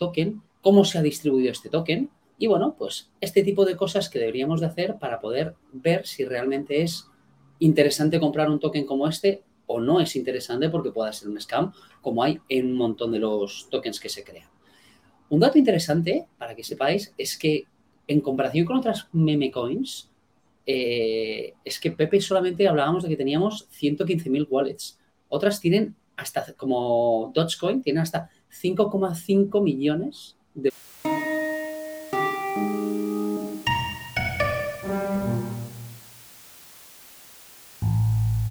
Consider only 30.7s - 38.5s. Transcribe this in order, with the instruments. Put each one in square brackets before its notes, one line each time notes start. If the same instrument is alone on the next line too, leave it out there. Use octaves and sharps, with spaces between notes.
[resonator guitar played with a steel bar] D#4
G4
[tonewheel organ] G#3 D#4
[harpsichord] A#5
F#5
D5
[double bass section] G3
A#2
[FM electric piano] A1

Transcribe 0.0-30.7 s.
token, cómo se ha distribuido este token y, bueno, pues este tipo de cosas que deberíamos de hacer para poder ver si realmente es interesante comprar un token como este o no es interesante porque pueda ser un scam, como hay en un montón de los tokens que se crean. Un dato interesante, para que sepáis, es que en comparación con otras meme coins, eh, es que Pepe solamente hablábamos de que teníamos 115.000 wallets. Otras tienen hasta, como Dogecoin, tienen hasta 5,5 millones de